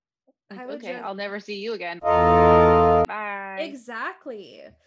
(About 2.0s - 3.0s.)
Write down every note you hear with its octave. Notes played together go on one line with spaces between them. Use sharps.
E2 F4 A4 A#4 D#5 F5